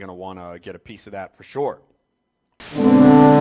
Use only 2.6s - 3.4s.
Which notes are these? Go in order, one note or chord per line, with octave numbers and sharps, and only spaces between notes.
B2 D3 G#3 C4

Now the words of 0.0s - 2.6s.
going to want to get a piece of that for sure.